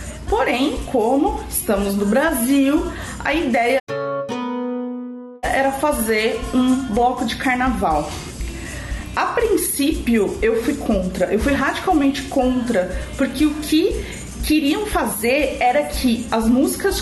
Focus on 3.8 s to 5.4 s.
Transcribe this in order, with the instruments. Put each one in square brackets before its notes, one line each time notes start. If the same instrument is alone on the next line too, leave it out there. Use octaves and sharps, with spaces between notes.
[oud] C#3 C#4 A4
B3 A#4 B4